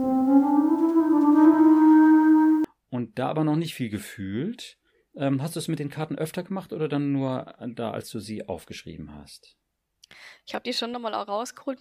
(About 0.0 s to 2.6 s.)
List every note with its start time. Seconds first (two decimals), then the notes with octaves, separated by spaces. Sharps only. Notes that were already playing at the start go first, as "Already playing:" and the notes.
Already playing: C4
0.25 C#4
0.41 D4
0.57 D#4
0.68 E4
0.79 E4
0.90 E4
1.00 D#4
1.11 D4
1.22 D4
1.33 D#4
1.45 E4
1.54 D#4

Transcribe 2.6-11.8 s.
und da aber noch nicht viel gefühlt. Ähm, hast du es mit den Karten öfter gemacht oder dann nur da, als du sie aufgeschrieben hast? Ich habe die schon nochmal auch rausgeholt